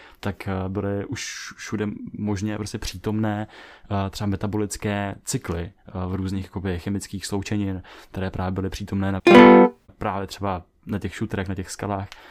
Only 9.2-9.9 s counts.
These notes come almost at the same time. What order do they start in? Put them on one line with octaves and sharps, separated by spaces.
F4 G3 B3 A4